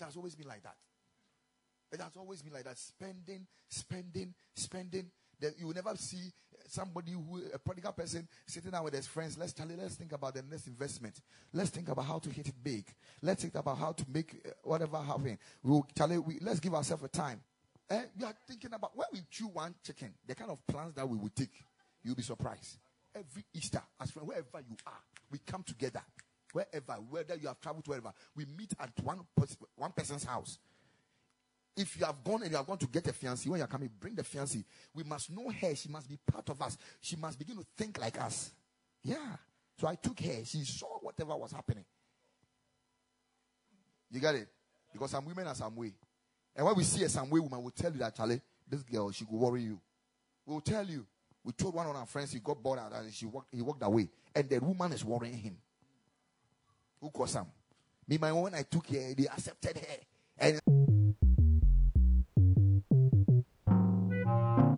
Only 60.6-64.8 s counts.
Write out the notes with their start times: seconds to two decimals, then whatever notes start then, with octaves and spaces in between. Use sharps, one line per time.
60.67 C#3
60.88 G#2
61.22 B1
61.38 D#2
61.62 F1
61.96 B1
62.37 F#2
62.57 G2
62.91 C3
63.13 G2
63.28 B2
63.67 G#2 F#3
64.09 B4
64.23 A#2
64.57 D3 A#3 C4